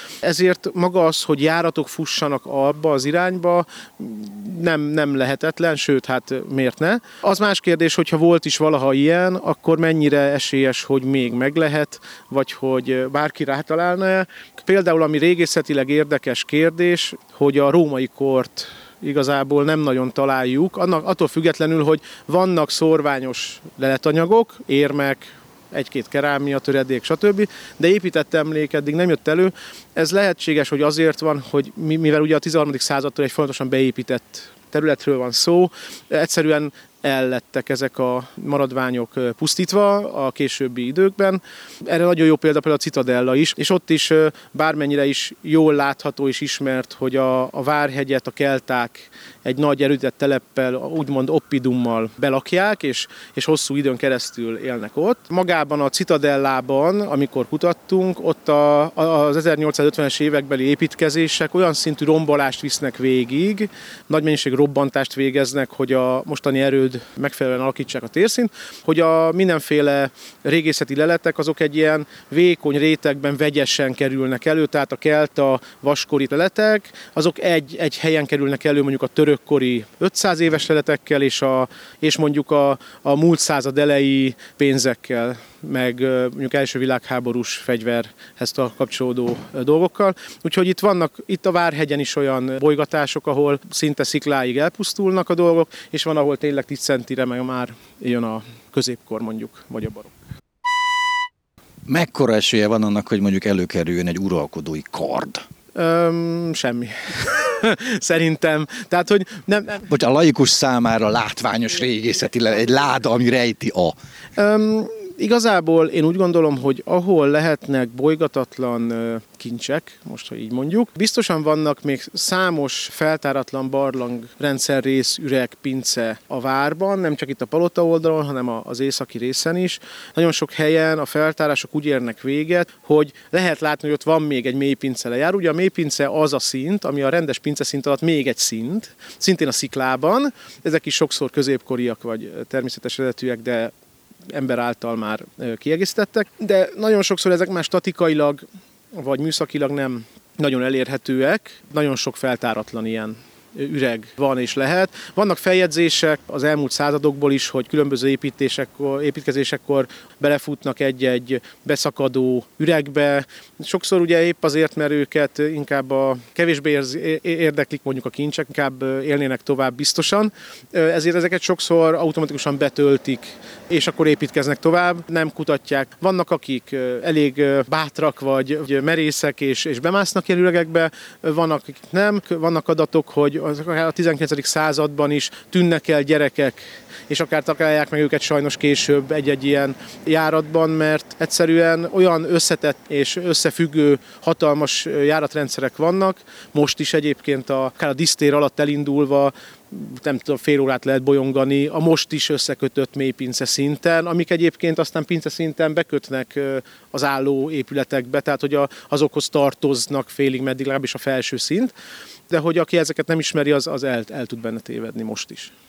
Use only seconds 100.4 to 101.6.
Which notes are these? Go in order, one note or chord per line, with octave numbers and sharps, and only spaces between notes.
B5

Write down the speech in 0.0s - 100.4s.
Ezért maga az, hogy járatok fussanak abba az irányba, nem, nem lehetetlen, sőt, hát miért ne. Az más kérdés, hogyha volt is valaha ilyen, akkor mennyire esélyes, hogy még meg lehet, vagy hogy bárki rátalálna-e. Például, ami régészetileg érdekes kérdés, hogy a római kort igazából nem nagyon találjuk, annak, attól függetlenül, hogy vannak szorványos leletanyagok, érmek, egy-két kerámia, töredék, stb. De épített emlék eddig nem jött elő. Ez lehetséges, hogy azért van, hogy mivel ugye a 13. századtól egy fontosan beépített területről van szó, egyszerűen ellettek ezek a maradványok pusztítva a későbbi időkben. Erre nagyon jó példa például a Citadella is, és ott is bármennyire is jól látható és ismert, hogy a, a Várhegyet a kelták egy nagy erődített teleppel, úgymond oppidummal belakják, és, és hosszú időn keresztül élnek ott. Magában a Citadellában, amikor kutattunk, ott a, az 1850-es évekbeli építkezések olyan szintű rombolást visznek végig, nagy mennyiség robbantást végeznek, hogy a mostani erőd megfelelően alakítsák a térszint, hogy a mindenféle régészeti leletek azok egy ilyen vékony rétegben vegyesen kerülnek elő, tehát a kelta vaskori leletek, azok egy, egy helyen kerülnek elő mondjuk a török örökkori 500 éves leletekkel, és, a, és mondjuk a, a múlt század elejé pénzekkel, meg mondjuk első világháborús fegyverhez kapcsolódó dolgokkal. Úgyhogy itt vannak, itt a Várhegyen is olyan bolygatások, ahol szinte szikláig elpusztulnak a dolgok, és van, ahol tényleg 10 centire meg már jön a középkor mondjuk, vagy a barokk.